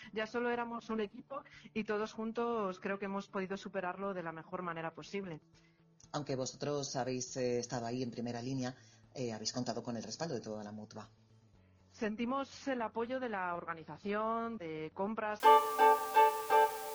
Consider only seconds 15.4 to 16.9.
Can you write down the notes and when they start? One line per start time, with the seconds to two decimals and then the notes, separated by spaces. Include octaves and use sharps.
15.43 C4 A4 D5
15.79 C4 A4 D5
16.14 C4 A4 D5
16.50 C4 A4 D5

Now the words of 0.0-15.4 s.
ya solo éramos un equipo y todos juntos creo que hemos podido superarlo de la mejor manera posible. Aunque vosotros habéis eh, estado ahí en primera línea, eh, habéis contado con el respaldo de toda la mutua. Sentimos el apoyo de la organización, de compras